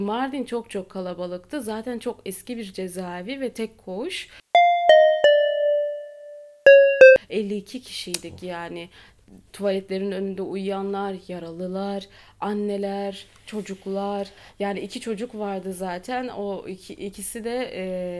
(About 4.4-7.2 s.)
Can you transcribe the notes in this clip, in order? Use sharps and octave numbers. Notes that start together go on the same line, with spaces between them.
F5
D#5
D5
C#5
C5